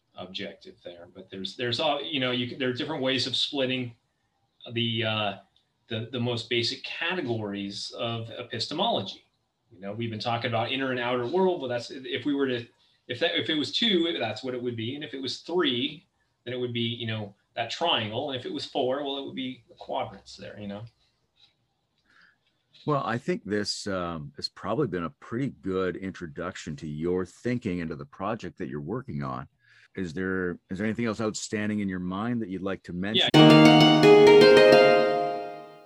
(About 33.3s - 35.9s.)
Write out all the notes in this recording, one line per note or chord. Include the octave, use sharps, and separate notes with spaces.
D#3 A#3 F#5
F5
F#5
F#5
G#4
A#4
C5
D#5
F5